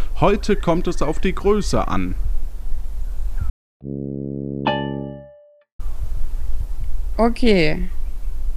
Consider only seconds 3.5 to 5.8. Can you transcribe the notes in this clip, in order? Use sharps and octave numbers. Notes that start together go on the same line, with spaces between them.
C#2
D5 G#5 A5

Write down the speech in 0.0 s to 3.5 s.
Heute kommt es auf die Größe an.